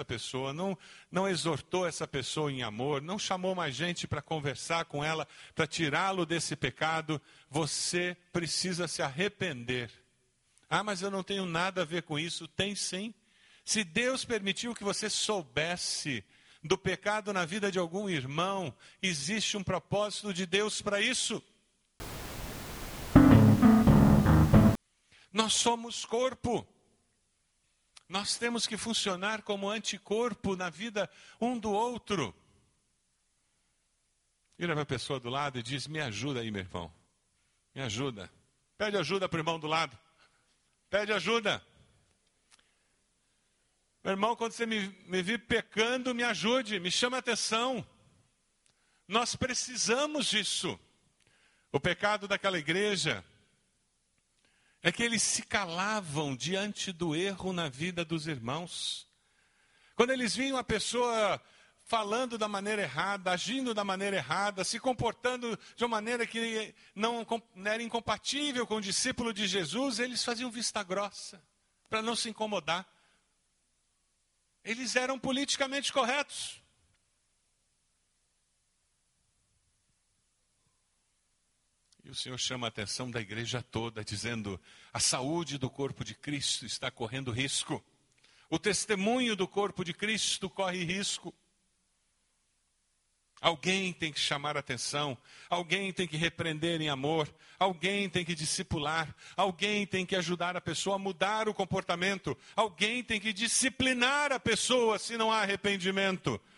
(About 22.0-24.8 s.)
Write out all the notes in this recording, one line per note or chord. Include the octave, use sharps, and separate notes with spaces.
F#1 C4 D4
G#2 C#3
A3 B3
D#1 C#2
D#2 G#2
D#1 G#2 A3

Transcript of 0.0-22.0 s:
pessoa, não, não exortou essa pessoa em amor, não chamou mais gente para conversar com ela, para tirá-lo desse pecado, você precisa se arrepender. Ah, mas eu não tenho nada a ver com isso. Tem sim. Se Deus permitiu que você soubesse do pecado na vida de algum irmão, existe um propósito de Deus para isso.